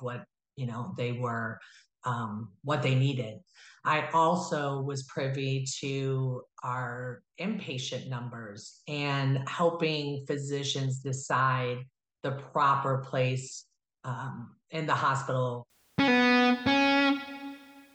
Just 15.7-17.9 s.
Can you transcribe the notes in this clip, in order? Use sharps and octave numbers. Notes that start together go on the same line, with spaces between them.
C#4
B3
C#4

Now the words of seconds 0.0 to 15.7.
what, you know, they were, um, what they needed. I also was privy to our inpatient numbers and helping physicians decide the proper place um, in the hospital